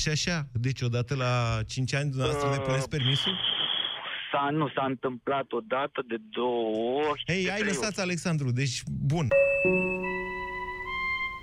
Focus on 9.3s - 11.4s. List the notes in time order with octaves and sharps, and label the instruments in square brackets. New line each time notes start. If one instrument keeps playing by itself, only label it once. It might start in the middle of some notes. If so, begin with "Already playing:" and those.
[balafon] C#5 [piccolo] E7
[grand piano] F#3
[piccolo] B5
C6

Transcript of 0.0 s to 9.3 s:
și așa? Deci odată la 5 ani dumneavoastră Uh, le puneți permisul? S-a, nu s-a întâmplat odată, de două ori. Hei, de hai trei lăsați, Alexandru. Deci, bun.